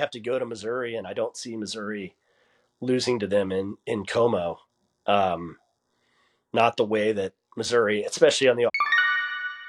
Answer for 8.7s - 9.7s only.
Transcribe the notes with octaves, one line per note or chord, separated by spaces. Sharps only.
C#7
D6
A6
A#6
F#6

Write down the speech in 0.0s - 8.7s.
have to go to Missouri, and I don't see Missouri losing to them in in Como. Um, not the way that Missouri, especially on the